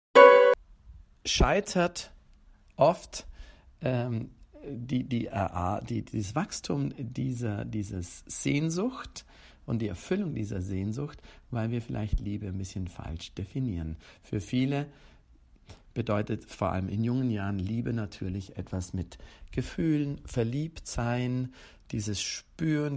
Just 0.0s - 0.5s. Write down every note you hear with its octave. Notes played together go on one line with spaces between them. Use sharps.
G4 B4 C#5